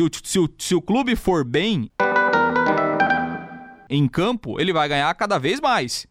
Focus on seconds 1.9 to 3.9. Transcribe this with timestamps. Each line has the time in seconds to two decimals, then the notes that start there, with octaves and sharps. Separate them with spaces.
2.00 G3 B3 B4
2.16 B4
2.33 E2 A#4
2.56 B4
2.66 D#3 G3
2.78 E5
3.00 E2 G5
3.10 G5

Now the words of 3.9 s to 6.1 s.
em campo, ele vai ganhar cada vez mais.